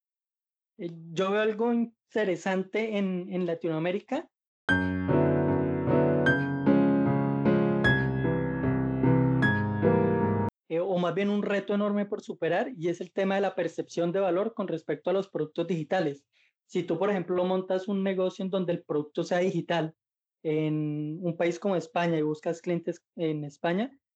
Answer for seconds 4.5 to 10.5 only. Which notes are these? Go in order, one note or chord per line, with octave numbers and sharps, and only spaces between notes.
F#2 G6
D3 F#3 B3 E4
F#2
D3 F#3 B3 E4
C#3 G6
F3 G#3 C#4
C#3
F3 G#3 C#4
C2 G#6
C3 E3
C2
C3 E3
G#2 G#6
E3 G3 A#3
G#2